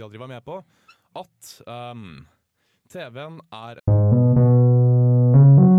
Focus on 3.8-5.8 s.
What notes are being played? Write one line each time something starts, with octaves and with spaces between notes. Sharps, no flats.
G#2
B2
B2
C#3
F#3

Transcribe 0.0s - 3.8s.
de aldri var med på, at um, TV-en er